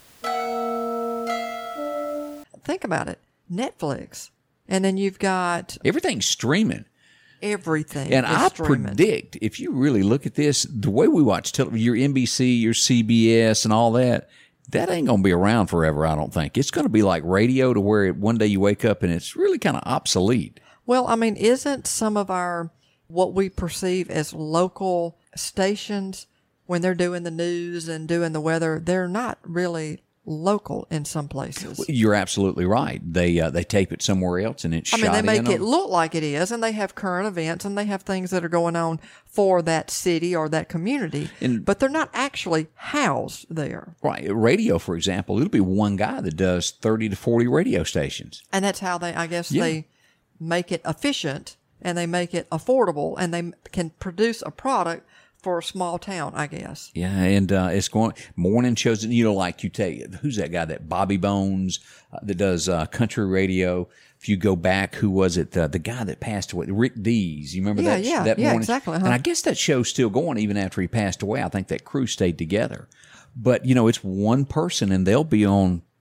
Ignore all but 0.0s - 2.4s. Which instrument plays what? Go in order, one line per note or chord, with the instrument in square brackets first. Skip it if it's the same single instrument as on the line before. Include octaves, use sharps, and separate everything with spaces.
[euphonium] A#3 [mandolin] E5 F#5
[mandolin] E5 F5
[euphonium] D4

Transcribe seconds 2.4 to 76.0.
Think about it. Netflix. And then you've got Everything's streaming. everything. And I streaming. predict, if you really look at this, the way we watch television, your NBC, your CBS, and all that, that ain't going to be around forever, I don't think. It's going to be like radio to where it, one day you wake up and it's really kind of obsolete. Well, I mean, isn't some of our what we perceive as local stations when they're doing the news and doing the weather, they're not really local in some places. You're absolutely right. They uh, they tape it somewhere else and it's I mean, they make it on- look like it is, and they have current events, and they have things that are going on for that city or that community, And- but they're not actually housed there. Right. Radio, for example, it'll be one guy that does 30 to 40 radio stations. And that's how they, I guess, Yeah. they make it efficient and they make it affordable, and they can produce a product for a small town, I guess. Yeah, and uh, it's going morning shows. You know, like you take who's that guy that Bobby Bones uh, that does uh, country radio. If you go back, who was it? Uh, the guy that passed away, Rick Dees. You remember Yeah, that? yeah, that yeah, morning? exactly, huh? And I guess that show's still going even after he passed away. I think that crew stayed together. But you know, it's one person, and they'll be on